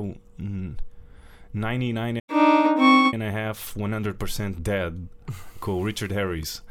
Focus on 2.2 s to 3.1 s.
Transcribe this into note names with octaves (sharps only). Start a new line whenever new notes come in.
D4 D#4
C4 C#6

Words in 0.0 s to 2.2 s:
é o hum, 99